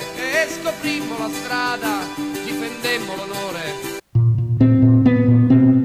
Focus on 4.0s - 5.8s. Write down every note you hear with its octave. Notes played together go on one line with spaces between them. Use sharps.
A#2
A#2
A#2 C4
A#2
A#2 B3
A#2
B2 C4